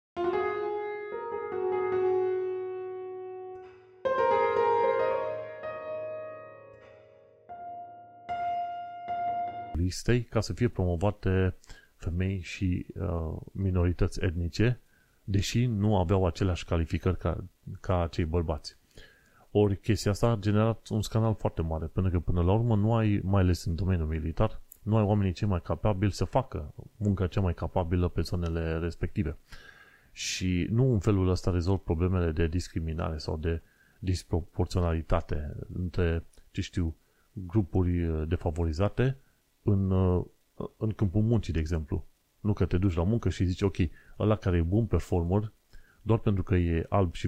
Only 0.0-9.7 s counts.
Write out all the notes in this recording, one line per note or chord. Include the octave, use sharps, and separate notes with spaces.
F4
F#4
G#4
A#4
G#4
F#4
G#4
F#4
C5
A#4
G#4
A#4
C5
D#5
C#5
D#5
F5
F5
F5
F5
F5